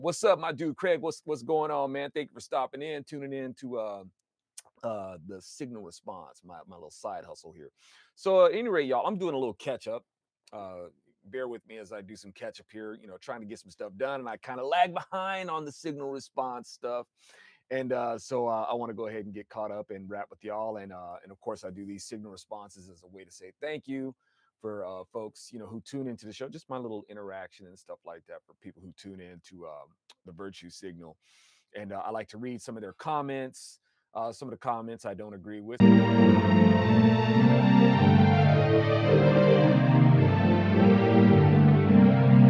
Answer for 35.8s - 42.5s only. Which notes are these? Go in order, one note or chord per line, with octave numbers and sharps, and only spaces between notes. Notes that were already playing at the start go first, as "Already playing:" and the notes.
Already playing: A2 G3 A#3 A#5
G2 F3 A3
A#2 A3 A5
A#5
C3 G3 A#3 A5
A#5
G2 D3 A3 G5
F5
A2 A3 D#5
D5
D#2 D3 G3 A#3 C5
D5
C3 D#3 A#3
G2 F3 A3 A4
A2 G3 A#3 G4
G4
G2 D3 A3
C3 G3 A#3